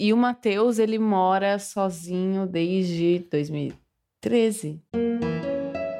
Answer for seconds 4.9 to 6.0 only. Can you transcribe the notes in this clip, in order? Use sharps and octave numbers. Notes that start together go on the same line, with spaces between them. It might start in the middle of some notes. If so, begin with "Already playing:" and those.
A#3
E3
C#4
E5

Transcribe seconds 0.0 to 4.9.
E o Matheus, ele mora sozinho desde 2013.